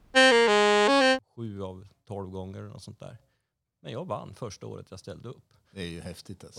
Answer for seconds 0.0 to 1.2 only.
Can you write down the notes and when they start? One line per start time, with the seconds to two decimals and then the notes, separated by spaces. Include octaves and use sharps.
0.15 C4
0.31 A#3
0.48 G#3
0.88 C#4
1.01 C4